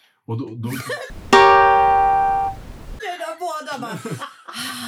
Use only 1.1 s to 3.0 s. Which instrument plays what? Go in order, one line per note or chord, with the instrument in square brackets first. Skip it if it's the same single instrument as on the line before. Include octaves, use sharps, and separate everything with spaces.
[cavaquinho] G4 A#4 C#5 D6